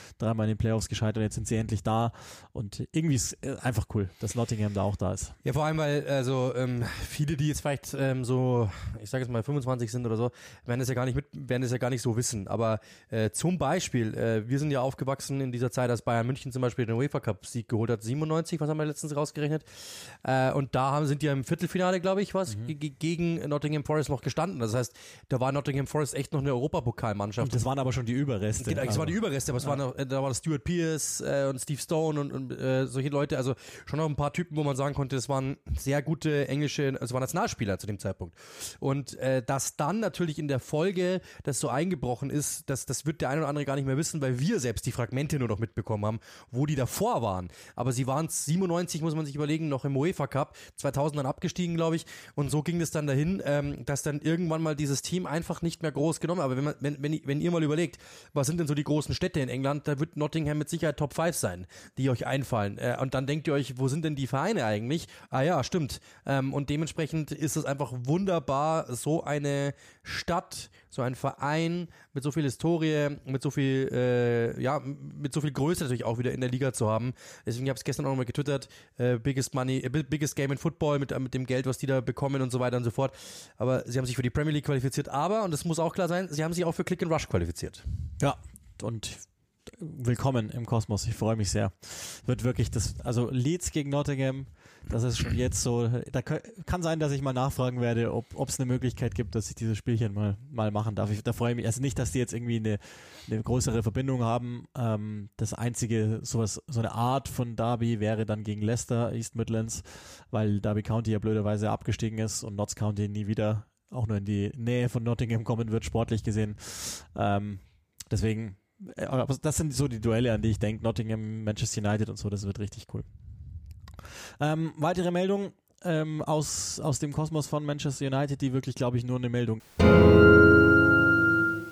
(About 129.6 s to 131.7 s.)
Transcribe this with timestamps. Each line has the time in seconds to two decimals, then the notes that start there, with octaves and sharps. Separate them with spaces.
129.79 F2 A2 C#3 E3 F3 G#3 C5 F6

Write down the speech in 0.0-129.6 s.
dreimal in den Playoffs gescheitert. Jetzt sind sie endlich da. Und irgendwie ist es einfach cool, dass Nottingham da auch da ist. Ja, vor allem, weil also ähm, viele, die jetzt vielleicht ähm, so, ich sage jetzt mal 25 sind oder so, werden es ja gar nicht mit, werden es ja gar nicht so wissen. Aber äh, zum Beispiel, äh, wir sind ja aufgewachsen in dieser Zeit, als Bayern München zum Beispiel den UEFA Cup Sieg geholt hat, 97, was haben wir letztens rausgerechnet? Äh, und da haben, sind die ja im Viertelfinale, glaube ich, was mhm. gegen Nottingham Forest noch gestanden. Das heißt, da war Nottingham Forest echt noch eine Europapokalmannschaft. Das waren aber schon die Überreste. Genau, das waren die Überreste, aber es ja. waren noch, da war Stuart Pierce äh, und Steve Stone und, und äh, solche Leute, also schon noch ein paar Typen, wo man sagen konnte, das waren sehr gute englische, also waren Nationalspieler zu dem Zeitpunkt. Und äh, dass dann natürlich in der Folge das so eingebrochen ist, das, das wird der eine oder andere gar nicht mehr wissen, weil wir selbst die Fragmente nur noch mitbekommen haben, wo die davor waren. Aber sie waren 97, muss man sich überlegen, noch im UEFA Cup, 2000 dann abgestiegen, glaube ich. Und so ging es dann dahin dahin, ähm, dass dann irgendwann mal dieses Team einfach nicht mehr groß genommen. Aber wenn man, wenn, wenn, wenn ihr mal überlegt, was sind denn so die großen Städte in England, da wird Nottingham mit Sicherheit Top 5 sein, die euch einfallen. Äh, und dann denkt ihr euch, wo sind denn die Vereine eigentlich? Ah ja, stimmt. Ähm, und dementsprechend ist es einfach wunderbar, so eine Stadt, so ein Verein mit so viel Historie, mit so viel, äh, ja, mit so viel Größe natürlich auch wieder in der Liga zu haben. Deswegen habe ich es gestern auch nochmal getwittert, äh, biggest money, äh, biggest game in Football mit, mit dem Geld, was die da bekommen und so weiter und so fort. Aber sie haben sich für die Premier League qualifiziert, aber, und das muss auch klar sein, sie haben sich auch für Click and Rush qualifiziert. Ja, und willkommen im Kosmos. Ich freue mich sehr. Wird wirklich das, also Leeds gegen Nottingham, das ist schon jetzt so, da kann sein, dass ich mal nachfragen werde, ob es eine Möglichkeit gibt, dass ich dieses Spielchen mal, mal machen darf. Ich, da freue ich mich, also nicht, dass die jetzt irgendwie eine, eine größere Verbindung haben. Ähm, das einzige, sowas, so eine Art von Derby wäre dann gegen Leicester, East Midlands, weil Derby County ja blöderweise abgestiegen ist und Notts County nie wieder auch nur in die Nähe von Nottingham kommen wird, sportlich gesehen. Ähm, deswegen aber das sind so die Duelle, an die ich denke. Nottingham, Manchester United und so, das wird richtig cool. Ähm, weitere Meldung ähm, aus, aus dem Kosmos von Manchester United, die wirklich, glaube ich, nur eine Meldung